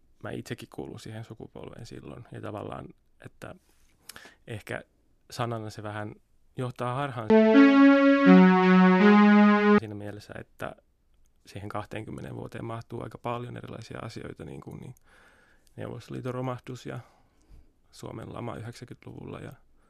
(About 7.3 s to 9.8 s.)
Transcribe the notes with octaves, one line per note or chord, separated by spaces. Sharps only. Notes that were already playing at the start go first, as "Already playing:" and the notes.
Already playing: A3
C#4
F#3
F#3
G#3